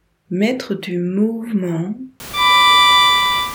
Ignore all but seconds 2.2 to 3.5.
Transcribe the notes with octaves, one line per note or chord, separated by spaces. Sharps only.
B5 D6